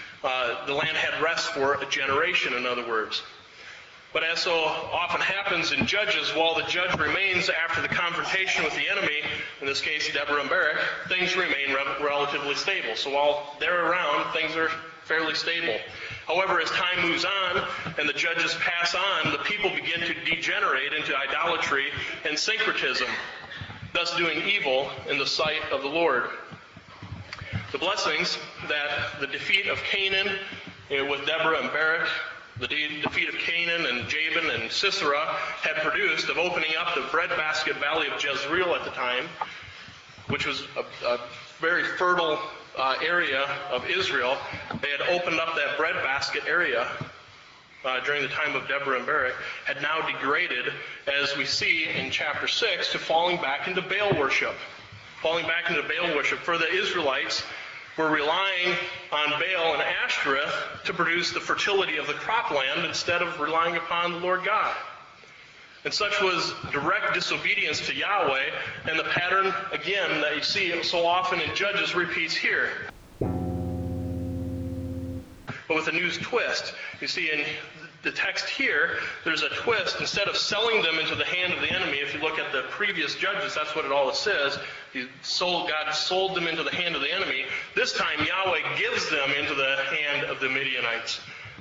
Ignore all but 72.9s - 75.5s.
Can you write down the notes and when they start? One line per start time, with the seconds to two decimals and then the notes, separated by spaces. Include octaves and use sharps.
73.21 F2 G#2 B2